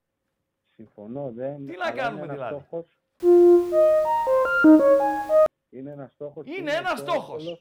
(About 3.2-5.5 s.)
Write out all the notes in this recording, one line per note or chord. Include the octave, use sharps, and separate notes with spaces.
F4
D#5
A#5
C5
F6
D#4
C#5
G#5
D#5